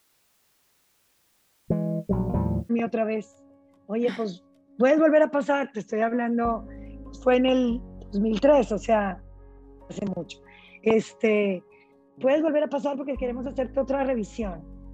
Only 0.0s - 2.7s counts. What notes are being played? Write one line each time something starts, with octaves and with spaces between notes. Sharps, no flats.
E3 G#3
A#1 F#3 G3
D#2 A2 F3 G3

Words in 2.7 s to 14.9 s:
mí otra vez. Oye, pues puedes volver a pasar, te estoy hablando, fue en el 2003, o sea, hace mucho. Este, puedes volver a pasar porque queremos hacerte otra revisión.